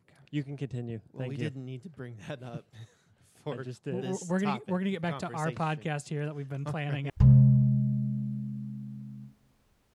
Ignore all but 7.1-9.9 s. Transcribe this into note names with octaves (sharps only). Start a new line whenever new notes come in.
C3 G#3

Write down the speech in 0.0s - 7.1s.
You can continue. Well, Thank we you. didn't need to bring that up. For I just we're, did. this we're gonna we're gonna get back to our podcast here that we've been planning